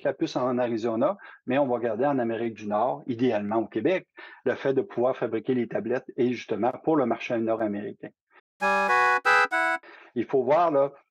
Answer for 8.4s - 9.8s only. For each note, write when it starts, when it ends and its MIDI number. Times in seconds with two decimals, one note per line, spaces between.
8.62 8.87 55
8.62 8.87 80
8.89 9.17 66
8.89 9.17 71
8.89 9.17 80
9.26 9.44 68
9.26 9.44 71
9.26 9.44 79
9.26 9.44 88
9.52 9.75 64
9.52 9.75 78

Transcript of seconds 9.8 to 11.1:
Il faut voir là,